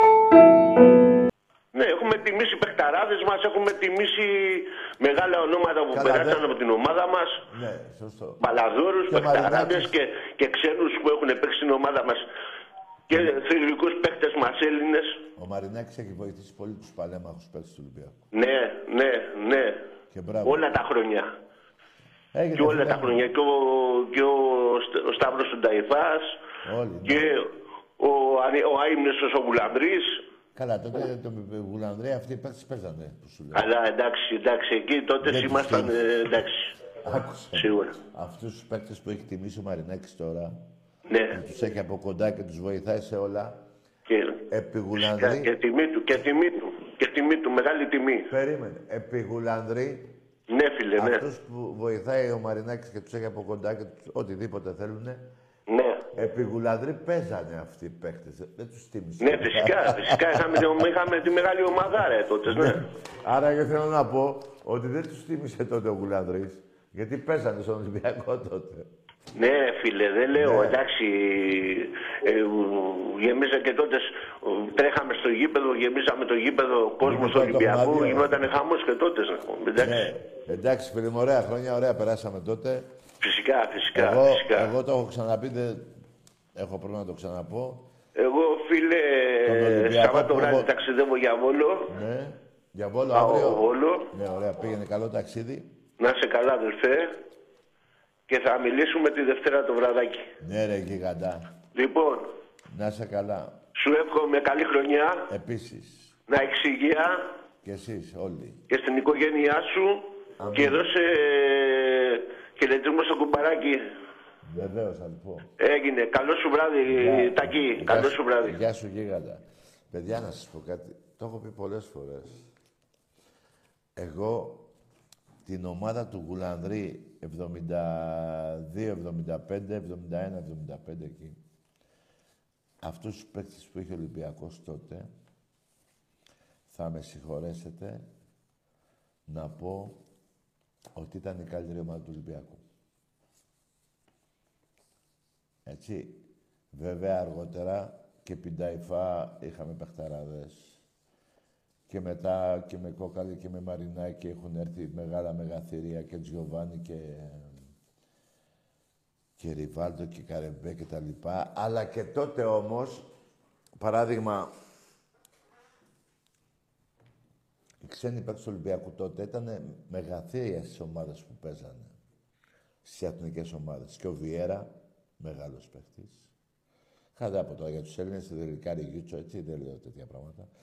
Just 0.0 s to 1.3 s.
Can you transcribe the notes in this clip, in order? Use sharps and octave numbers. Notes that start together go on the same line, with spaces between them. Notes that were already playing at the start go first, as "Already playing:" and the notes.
Already playing: A4
E4
B3